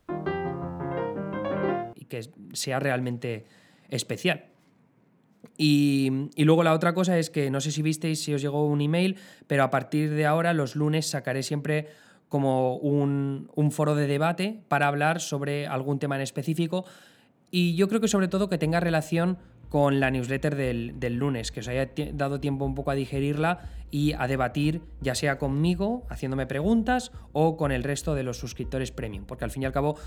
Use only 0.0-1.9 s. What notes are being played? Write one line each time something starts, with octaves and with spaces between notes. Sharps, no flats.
D#3 G3 F4
F2 G4
C#3 F3
F2
C#3 F3
C5
G#2 A#4
D#3 G3
G#2 C5
C#5
D#3 G3
C5
G4
A#2 F4